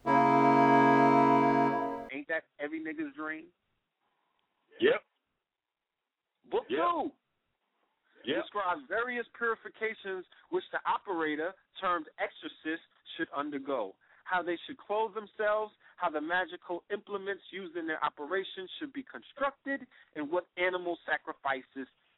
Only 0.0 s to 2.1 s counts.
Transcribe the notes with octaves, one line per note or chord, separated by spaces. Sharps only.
C#3 A#3 E4